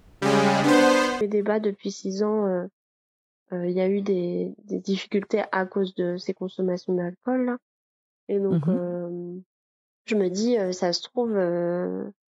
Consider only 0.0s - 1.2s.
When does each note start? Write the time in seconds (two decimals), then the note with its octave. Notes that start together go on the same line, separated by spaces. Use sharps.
0.22 C#3 G3 G#3
0.64 B3 D4 C5